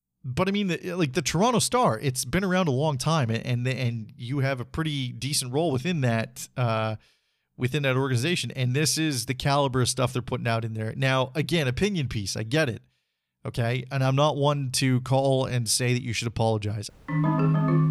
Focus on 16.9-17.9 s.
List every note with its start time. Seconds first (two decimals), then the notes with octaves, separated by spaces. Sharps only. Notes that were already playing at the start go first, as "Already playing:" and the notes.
17.08 D#3 D4
17.24 G3 C4 D#4
17.38 D#3 G#4
17.54 G3 C4
17.68 D#3 F4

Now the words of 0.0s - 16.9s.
but I mean, the, like the Toronto Star, it's been around a long time, and and, you have a pretty decent role within that uh, within that organization. And this is the caliber of stuff they're putting out in there. Now, again, opinion piece, I get it, okay, and I'm not one to call and say that you should apologize.